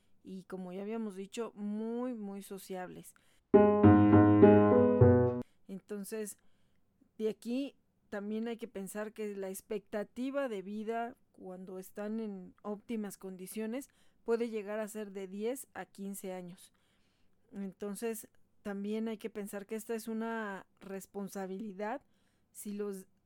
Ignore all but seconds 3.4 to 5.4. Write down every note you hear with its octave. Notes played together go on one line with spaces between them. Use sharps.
G#3
G#2
G#2
G#3
B3
B2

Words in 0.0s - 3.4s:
y como ya habíamos dicho, muy, muy sociables.